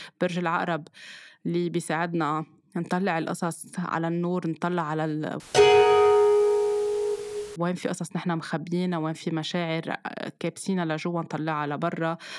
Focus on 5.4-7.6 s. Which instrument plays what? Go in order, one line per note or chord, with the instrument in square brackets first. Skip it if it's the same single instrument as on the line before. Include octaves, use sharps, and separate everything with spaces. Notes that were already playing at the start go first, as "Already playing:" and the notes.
[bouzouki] G#4 A#4 F#5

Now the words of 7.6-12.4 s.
وين في قصص نحن مخبيينها وين في مشاعر كابسينها لجوا نطلعها لبرا